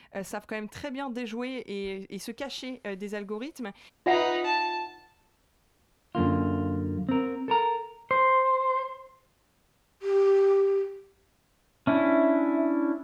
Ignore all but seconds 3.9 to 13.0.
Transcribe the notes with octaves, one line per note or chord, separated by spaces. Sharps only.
D#4 F4 B4 E5 F#5
A5
F#2 D3 A#3 F4
C4 A#4
A4 A#4 A#5
C5
G4
C#4 D4 E4 E5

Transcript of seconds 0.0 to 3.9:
euh, savent quand même très bien déjouer et, et se cacher euh, des algorithmes.